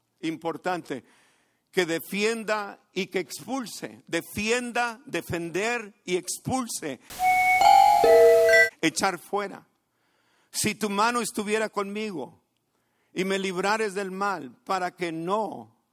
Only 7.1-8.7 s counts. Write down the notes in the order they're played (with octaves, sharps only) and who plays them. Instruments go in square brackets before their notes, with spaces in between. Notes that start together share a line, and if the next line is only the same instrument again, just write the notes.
[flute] F#5
[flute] F5 [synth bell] G5 G#5
[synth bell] A#4 [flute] E5
[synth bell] G6 B6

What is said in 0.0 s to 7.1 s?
importante que defienda y que expulse, defienda, defender y expulse,